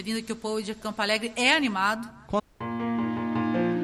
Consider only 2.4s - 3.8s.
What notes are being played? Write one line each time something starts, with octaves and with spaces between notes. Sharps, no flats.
A#2 A#3
A#3
D#4
A#2
A#2 D#4
A#2
D4
F3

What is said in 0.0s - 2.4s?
linda, que o povo de Campo Alegre é animado. Com